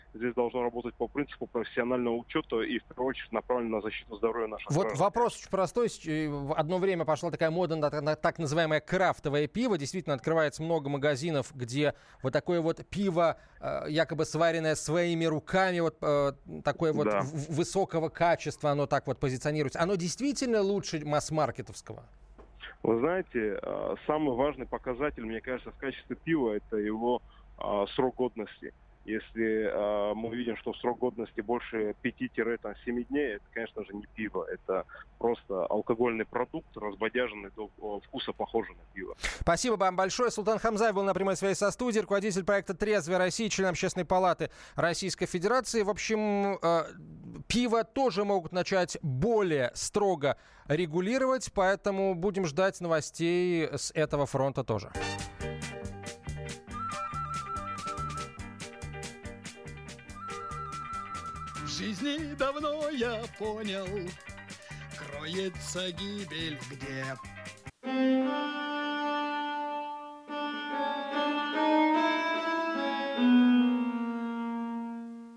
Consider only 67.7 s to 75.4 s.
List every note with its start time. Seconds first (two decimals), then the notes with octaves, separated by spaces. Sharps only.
67.84 C4
68.24 D4
70.29 D4
70.71 C#4
71.12 D4
71.53 D#4
71.94 E4
72.34 E4
72.75 C#4
73.16 B3
73.57 A#3